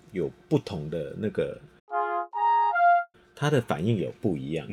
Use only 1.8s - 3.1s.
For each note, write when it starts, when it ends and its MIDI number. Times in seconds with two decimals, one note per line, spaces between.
1.91 2.20 65
1.91 2.20 68
2.34 2.71 68
2.34 2.71 80
2.34 2.71 82
2.72 2.99 77